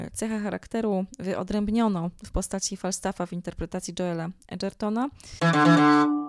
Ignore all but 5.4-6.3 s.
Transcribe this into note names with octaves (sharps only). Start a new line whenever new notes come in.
E3
D3
E3
D3